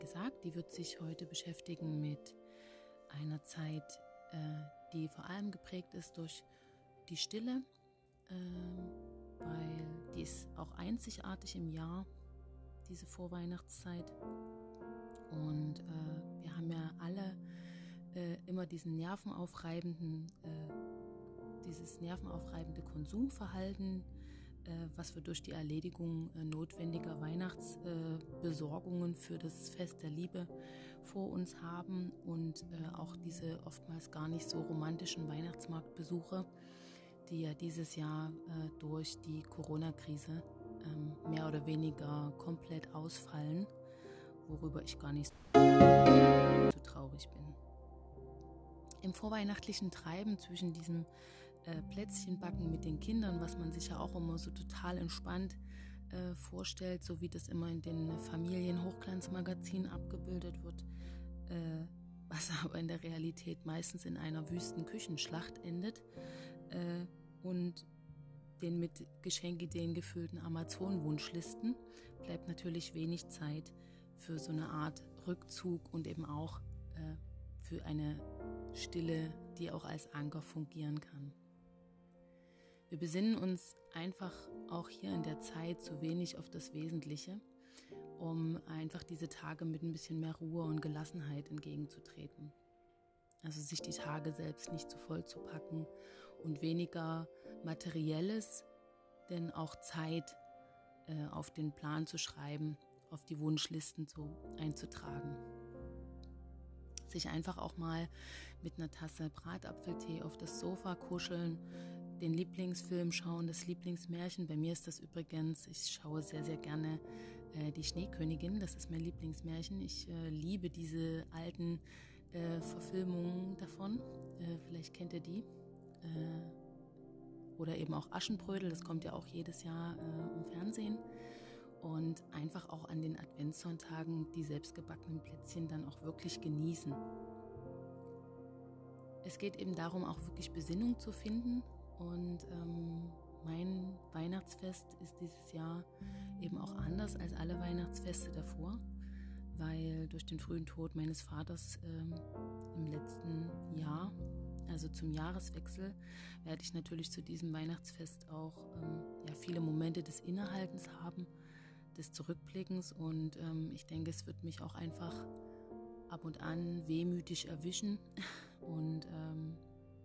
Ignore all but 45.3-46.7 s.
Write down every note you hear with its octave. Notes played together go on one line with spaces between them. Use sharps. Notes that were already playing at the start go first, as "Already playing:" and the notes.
C#3 F4 G#4
C#2 C#4 F4
C#3 C4 D#4